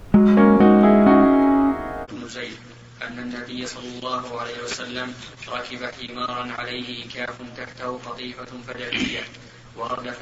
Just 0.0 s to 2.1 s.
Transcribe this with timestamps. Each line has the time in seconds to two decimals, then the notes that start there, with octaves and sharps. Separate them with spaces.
0.14 F#3 G#3
0.37 A#3 C#4
0.60 G#3 D#4 F#4
0.83 E4 G#4
1.06 C#4 D#4 F#4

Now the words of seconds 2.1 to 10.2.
بن زيد أن النبي صلى الله عليه وسلم ركب حمارا عليه إكاف تحته قطيفة فدرية وردف